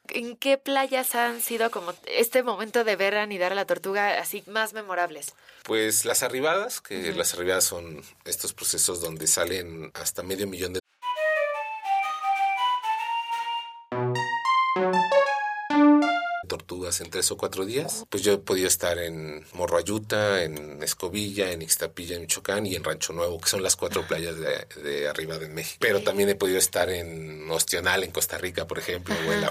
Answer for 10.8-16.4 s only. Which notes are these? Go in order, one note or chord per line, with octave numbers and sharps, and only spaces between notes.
B5
D#5
D5
A5
G5
D#6
G5
G5
B5
A5
A#5
A#5
B2
A#5
C6
F#3
A5
C#5
G#5
D4
F5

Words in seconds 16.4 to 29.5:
tortugas en tres o cuatro días. Pues yo he podido estar en Morro Ayuta, en Escobilla, en Ixtapilla, en Michoacán y en Rancho Nuevo, que son las cuatro playas de, de arribada en México. Pero también he podido estar en Ostional, en Costa Rica, por ejemplo, o en La